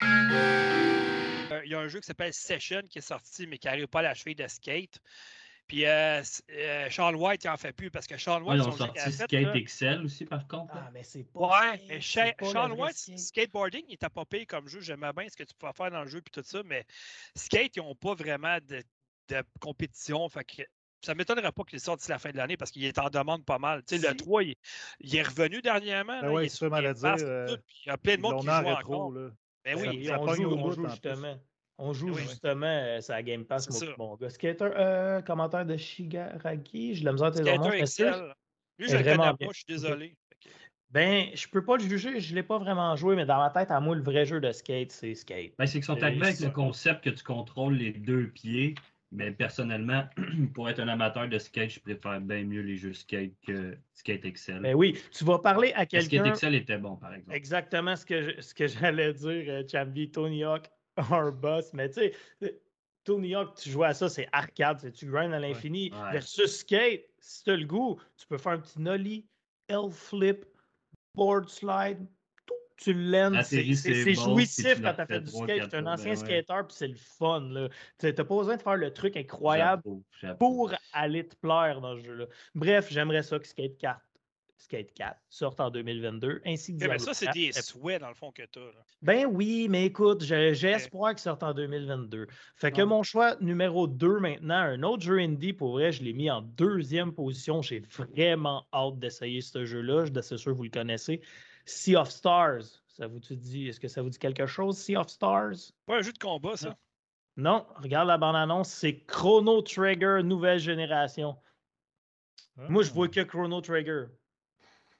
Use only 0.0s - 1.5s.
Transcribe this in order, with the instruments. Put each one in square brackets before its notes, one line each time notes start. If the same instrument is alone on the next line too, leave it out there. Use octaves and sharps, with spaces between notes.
[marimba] C3 A3 [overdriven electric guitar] G#3 [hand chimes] F6 G#6
[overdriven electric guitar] D#3 B3 [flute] G4 [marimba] A#4 C5
[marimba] D4 E4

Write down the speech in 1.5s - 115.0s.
a- il y a un jeu qui s'appelle Session qui est sorti, mais qui n'arrive pas à la cheville de Skate. Puis euh, euh, Sean White, il en fait plus parce que Sean Ouais, White, ils ont sorti fait, Skate là, Excel aussi, par contre. Ah, mais c'est pas. Ouais, mais pas vrai White, skate. skateboarding, il était pas payé comme jeu. J'aimais bien ce que tu pouvais faire dans le jeu puis tout ça, mais skate, ils n'ont pas vraiment de, de compétition. Fait que ça ne m'étonnerait pas qu'il sorte d'ici la fin de l'année parce qu'il est en demande pas mal. Tu sais, le Si. 3, il, il est revenu dernièrement. Ben là, ouais, il tout, euh, il y a plein de monde On qui en joue rétro, encore. là. Ben Ça- oui, Oui, ça on joue, au on joue en justement. On joue Oui, oui. justement euh, sur la Game Pass, ça. mon gars. Skater, euh, commentaire de Shigaraki, je l'ai misère à tes Skater Excel. Lui, je est le connais vraiment pas, bien. je suis désolé. Que- Ben, je peux pas le juger, je l'ai pas vraiment joué, mais dans ma tête, à moi, le vrai jeu de skate, c'est skate. Ben, c'est qu'ils sont Et arrivés avec ça- le concept que tu contrôles les deux pieds. Mais personnellement, pour être un amateur de skate, je préfère bien mieux les jeux skate que Skate Excel. Mais oui, tu vas parler à Le Skate quelqu'un. Excel était bon, par exemple. Exactement ce que, je- ce que j'allais dire, euh, Chambi, Tony Hawk, our boss. Mais tu sais, Tony Hawk, tu joues à ça, c'est arcade, tu grind à l'infini. Ouais. Versus skate, si tu as le goût, tu peux faire un petit nollie, L-flip, board slide, tout, tu l'aimes. La C'est bon, jouissif quand tu as fait du skate. Tu es un ancien ben ouais. skater, puis c'est le fun. Tu n'as pas besoin de faire le truc incroyable pour aller te plaire dans ce jeu-là. Bref, j'aimerais ça que Skate 4, Skate 4 sorte en 2022, ainsi que Eh ben, Diablo ça, c'est 4. des souhaits, dans le fond, que tu as. Ben oui, mais écoute, j'ai espoir qu'il sorte en 2022. Fait que Ouais. mon choix numéro 2 maintenant, un autre jeu indie, pour vrai, je l'ai mis en deuxième position. J'ai vraiment hâte d'essayer ce jeu-là. Je C'est sûr que vous le connaissez. Sea of Stars. Ça vous dit, est-ce que ça vous dit quelque chose, Sea of Stars? Pas un jeu de combat, ça. Non, regarde la bande-annonce, c'est Chrono Trigger nouvelle génération. Moi, je vois que Chrono Trigger.